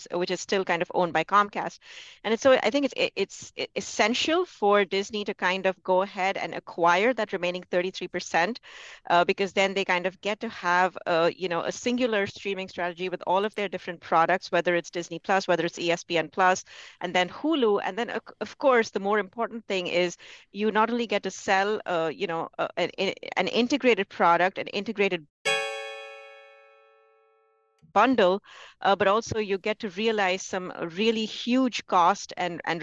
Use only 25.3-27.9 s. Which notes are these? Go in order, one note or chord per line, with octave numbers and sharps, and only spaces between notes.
A4 C#5 G5 G#5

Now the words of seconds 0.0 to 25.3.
is, which is still kind of owned by Comcast. And so I think it's it's essential for Disney to kind of go ahead and acquire that remaining 33%, uh, because then they kind of get to have a, you know a singular streaming strategy with all of their different products, whether it's Disney Plus, whether it's ESPN Plus, and then Hulu. And then, of course, the more important thing is you not only get to sell, uh, you know, uh, an, an, integrated product, an integrated